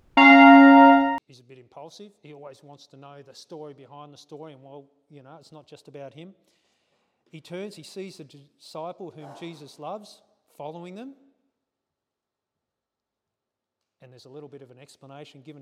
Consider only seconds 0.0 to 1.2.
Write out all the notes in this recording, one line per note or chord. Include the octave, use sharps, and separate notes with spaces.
C#4 F5 A#5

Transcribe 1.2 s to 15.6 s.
he's a bit impulsive. He always wants to know the story behind the story, and well, you know, it's not just about him. He turns, he sees the disciple whom Jesus loves following them, and there's a little bit of an explanation given